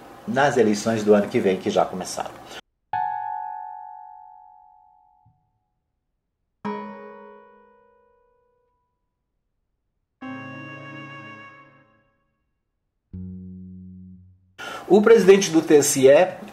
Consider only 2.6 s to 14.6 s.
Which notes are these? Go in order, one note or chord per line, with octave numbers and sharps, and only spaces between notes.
F#5 G#5 A5
G#3 A#4 B4 C#5
A2 C#3 C4 D#4 C#5
F#2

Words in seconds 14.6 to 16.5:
O presidente do TSE,